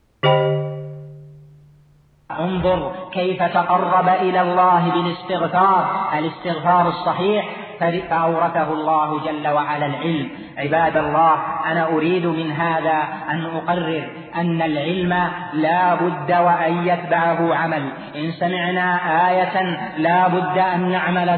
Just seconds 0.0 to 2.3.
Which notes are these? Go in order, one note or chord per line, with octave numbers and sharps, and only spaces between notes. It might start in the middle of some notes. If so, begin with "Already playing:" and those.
D3 G4 C5 D#5 G5 B5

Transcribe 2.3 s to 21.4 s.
انظر كيف تقرب إلى الله بالاستغفار الاستغفار الصحيح فأورثه الله جل وعلا العلم. عباد الله أنا أريد من هذا أن أقرر أن العلم لا بد وأن يتبعه عمل. إن سمعنا آية لا بد أن نعمل